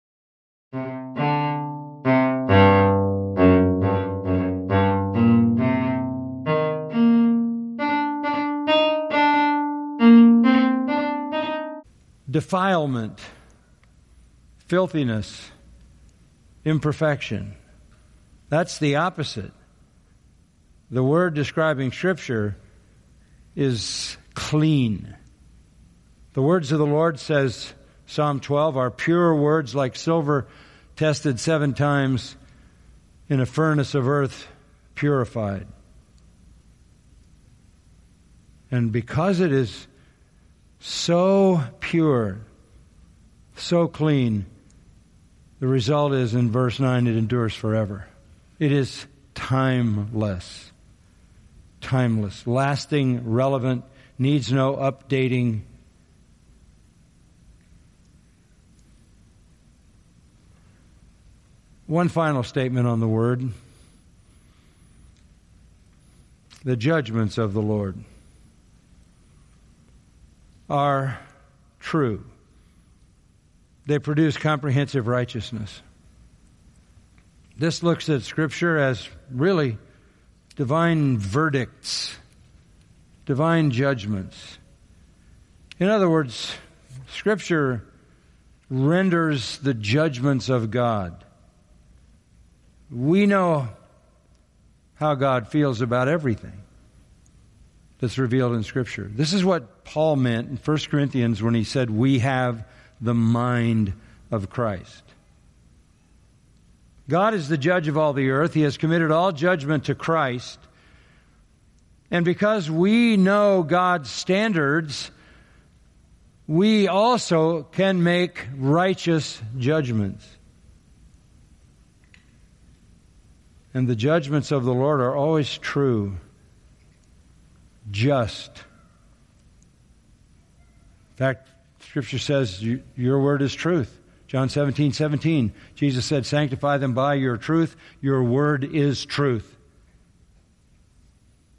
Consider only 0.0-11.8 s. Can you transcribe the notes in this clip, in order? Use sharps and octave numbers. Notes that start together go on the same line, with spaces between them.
C3
D3
C3
G2
F#2
G2
F#2
G2
A#2
C3
D#3
A#3
D4
D4
D#4
D4
A#3
C4
D4
D#4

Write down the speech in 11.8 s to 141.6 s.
defilement, filthiness, imperfection. That's the opposite the word describing Scripture is clean. The words of the Lord, says Psalm 12, are pure words like silver tested seven times in a furnace of earth purified. And because it is so pure, so clean, the result is in verse 9 it endures forever. It is timeless timeless, lasting, relevant, needs no updating. One final statement on the word the judgments of the Lord are true. They produce comprehensive righteousness. This looks at Scripture as really divine verdicts, divine judgments. In other words, Scripture renders the judgments of God. We know how God feels about everything that's revealed in Scripture. This is what Paul meant in 1 Corinthians when he said, We have the mind of Christ. God is the judge of all the earth. He has committed all judgment to Christ. And because we know God's standards, we also can make righteous judgments. And the judgments of the Lord are always true, just. Fact, Scripture says, Your word is truth. John 17, 17, Jesus said, Sanctify them by your truth. Your word is truth.